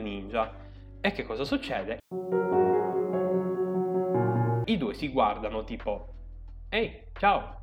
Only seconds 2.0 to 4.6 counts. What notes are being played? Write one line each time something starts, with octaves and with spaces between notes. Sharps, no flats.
F#3
F#3 A#4
G#2 F#4
F#3 G#4
F#3
F#3 C#5
F#3
F#3
F#3
F#3
A#2
A#2